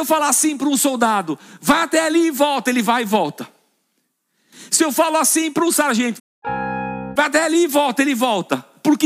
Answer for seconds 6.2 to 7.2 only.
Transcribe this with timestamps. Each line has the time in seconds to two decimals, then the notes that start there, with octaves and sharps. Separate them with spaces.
6.45 C2 C4 A#4 G#5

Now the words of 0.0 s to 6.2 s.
falar assim para um soldado, vai até ali e volta, ele vai e volta. Se eu falo assim para um sargento,